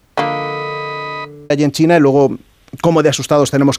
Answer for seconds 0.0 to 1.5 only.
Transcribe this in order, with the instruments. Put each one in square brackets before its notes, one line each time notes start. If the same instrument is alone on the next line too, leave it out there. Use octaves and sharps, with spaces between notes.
[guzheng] D3 [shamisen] F3 A#3 [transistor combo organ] D#5 B5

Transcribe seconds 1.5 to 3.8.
allí en China y luego cómo de asustados tenemos